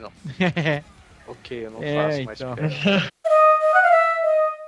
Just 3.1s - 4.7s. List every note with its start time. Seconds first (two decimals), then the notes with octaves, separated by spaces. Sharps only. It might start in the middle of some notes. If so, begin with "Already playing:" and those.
3.25 E5
3.29 D#5
3.61 D#5
3.74 F#5
3.83 F5
3.91 E5
4.23 D#5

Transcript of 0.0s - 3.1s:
não. ok, eu não É, faço mais então.